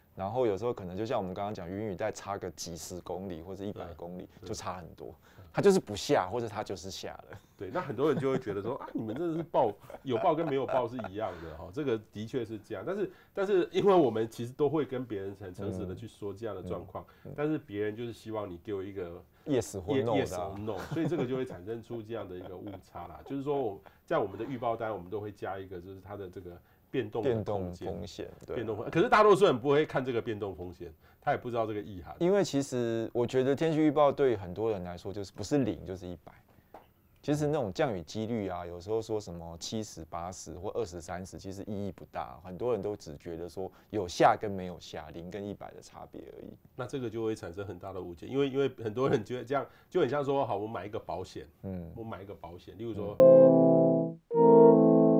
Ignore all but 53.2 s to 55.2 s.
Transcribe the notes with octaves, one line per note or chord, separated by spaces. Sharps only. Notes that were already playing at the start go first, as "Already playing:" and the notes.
Already playing: C3 E3 A3 C4 C5
E3 A3 C4 A#4